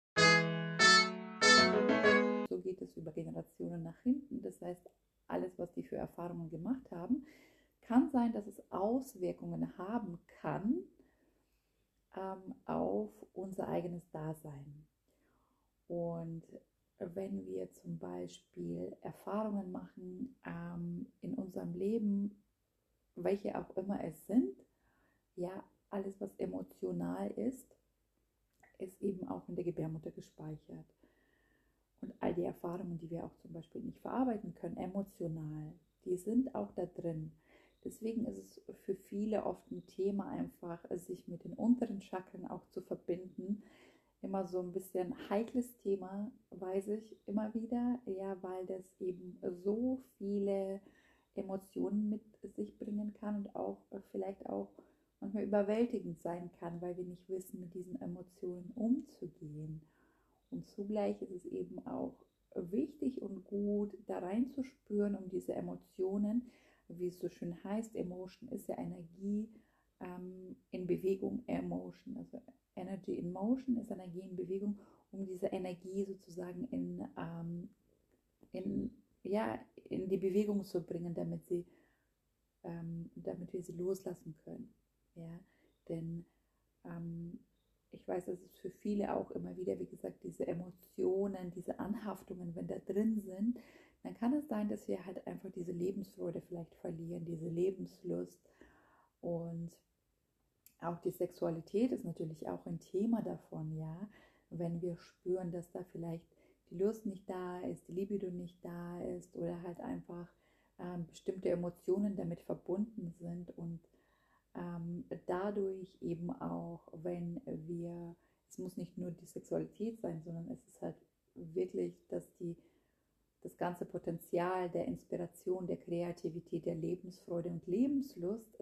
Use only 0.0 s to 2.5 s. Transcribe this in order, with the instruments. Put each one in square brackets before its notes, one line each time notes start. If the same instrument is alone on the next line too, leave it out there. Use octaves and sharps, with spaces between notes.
[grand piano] E3 G#3 [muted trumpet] G#4
[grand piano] F#3 A3 [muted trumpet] A4
[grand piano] G#3 B3 [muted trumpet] A4
[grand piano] F#3 A3
G#3 B3
A3 C#4
[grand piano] G#3 B3 [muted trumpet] C#5